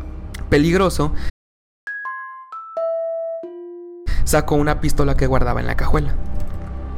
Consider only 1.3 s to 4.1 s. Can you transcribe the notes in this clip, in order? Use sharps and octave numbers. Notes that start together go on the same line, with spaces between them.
G#6
C6
E6
E5
F4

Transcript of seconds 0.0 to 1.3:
peligroso,